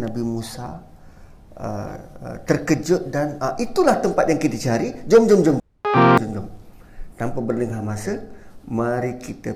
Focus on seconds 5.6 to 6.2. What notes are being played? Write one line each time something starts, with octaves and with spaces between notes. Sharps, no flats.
G#4
C3 F3 A#3 G4